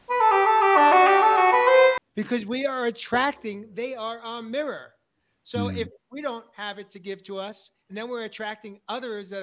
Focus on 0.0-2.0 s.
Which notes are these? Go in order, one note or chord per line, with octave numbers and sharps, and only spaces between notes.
B4
A4
G4
A4
G4
D4
F#4
G4
A4
F#4
B4
C5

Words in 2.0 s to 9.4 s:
Because we are attracting, they are our mirror. So mm. if we don't have it to give to us, and then we're attracting others that